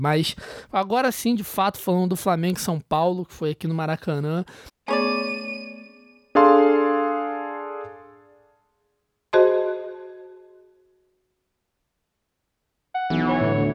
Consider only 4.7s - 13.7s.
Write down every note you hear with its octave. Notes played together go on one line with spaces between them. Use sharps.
A3 B3 C#4 G#4 C#5 D5 D#7
D4 G#4 A4 F5 C6
F#4 G#4 C5 D#5 A5 C6
F#5
B1 E3
C#5
A2 D3
D2